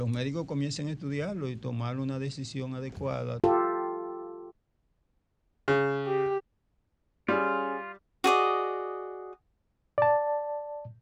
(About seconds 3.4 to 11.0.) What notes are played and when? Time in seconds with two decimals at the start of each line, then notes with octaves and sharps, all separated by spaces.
3.44 F4 G4 A4
5.68 C#3
6.06 G4
7.28 G3 C#4 F4 G#4
8.24 F#4 G#4 D5 D#5
9.98 D5 A5